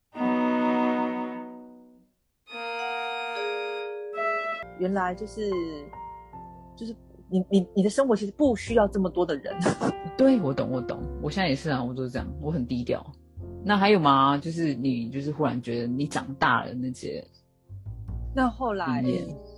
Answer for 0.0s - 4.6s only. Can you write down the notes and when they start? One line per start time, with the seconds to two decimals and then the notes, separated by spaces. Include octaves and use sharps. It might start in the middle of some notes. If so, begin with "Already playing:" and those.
0.15 F#3 B3 D#4
2.50 A#3 D#6
2.79 F#5
3.35 G#4 D5
4.16 E5